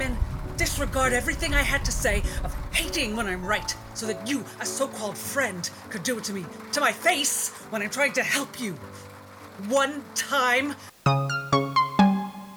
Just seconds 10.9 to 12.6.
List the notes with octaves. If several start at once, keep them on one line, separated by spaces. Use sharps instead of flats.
C#3 D#6
F6
C#3 C#6
C6
G3 G#5